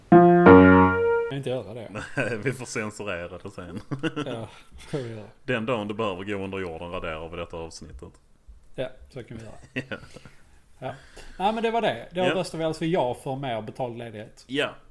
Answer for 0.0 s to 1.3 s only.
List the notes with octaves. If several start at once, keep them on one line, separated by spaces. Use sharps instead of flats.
F3
F#2 A#4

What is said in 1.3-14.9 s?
jag inte göra det. vi får censurera det sen. Ja, får vi göra. Den dagen du behöver gå under jorden raderar vi detta avsnittet. Ja, så kan vi göra. Ja. Nej men det var det. Då Ja. röstar vi alltså ja för mer betald ledighet. Ja,